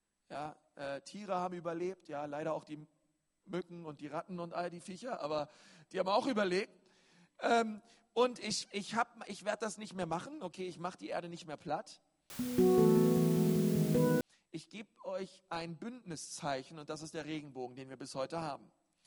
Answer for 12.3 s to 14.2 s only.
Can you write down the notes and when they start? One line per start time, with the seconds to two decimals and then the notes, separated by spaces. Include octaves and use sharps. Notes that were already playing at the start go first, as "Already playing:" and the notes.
12.39 B3
12.58 F#3 B3 F#4
12.78 E3 A3 A4
12.96 B3
13.17 E3
13.36 G#3
13.55 G#3
13.75 D#3
13.94 D#3 B3 B4